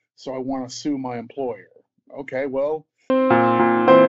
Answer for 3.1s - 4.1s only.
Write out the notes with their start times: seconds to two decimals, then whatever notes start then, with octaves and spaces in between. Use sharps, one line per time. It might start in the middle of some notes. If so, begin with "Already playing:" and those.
Already playing: C4 C5
3.30 A#2
3.59 A#2
3.87 E3 C4 C5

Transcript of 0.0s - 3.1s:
so I want to sue my employer. Okay, well,